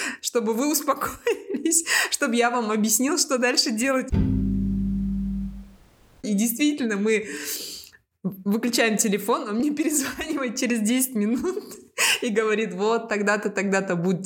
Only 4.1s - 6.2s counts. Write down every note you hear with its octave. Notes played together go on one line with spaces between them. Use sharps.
G#1 G3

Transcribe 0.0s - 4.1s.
чтобы вы успокоились, чтобы я вам объяснил, что дальше делать.